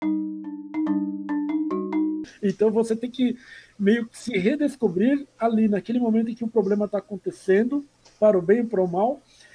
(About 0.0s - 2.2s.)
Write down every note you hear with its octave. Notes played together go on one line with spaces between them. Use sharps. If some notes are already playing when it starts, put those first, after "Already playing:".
G3 D#4
D4
D#4
G3 D4
D4
D#4
G3 F#4
D#4